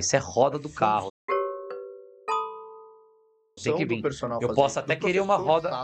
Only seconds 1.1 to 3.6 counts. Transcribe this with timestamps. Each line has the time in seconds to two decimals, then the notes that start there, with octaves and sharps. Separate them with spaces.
1.28 F#4 G4 A#4 B4 C#5
1.70 B4
2.28 A4 A5 B5 C6 D#6